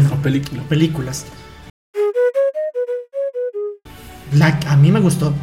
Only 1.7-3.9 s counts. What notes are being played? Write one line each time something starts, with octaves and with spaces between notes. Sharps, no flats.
G#4
B4
C#5
D#5
B4
B4
C#5
B4
G#4